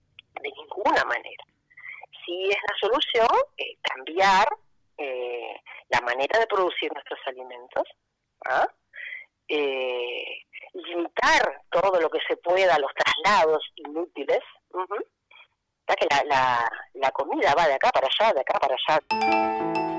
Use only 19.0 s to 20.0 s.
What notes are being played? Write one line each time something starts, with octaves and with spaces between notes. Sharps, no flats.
A3 A5
G5
E4 A5
A4
E3
F#4 A5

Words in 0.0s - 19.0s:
de ninguna manera. Sí es la solución eh, cambiar eh, la manera de producir nuestros alimentos, ¿ah? eh, limitar todo lo que se pueda, los traslados inútiles, que la, la, comida va de acá para allá, de acá para allá,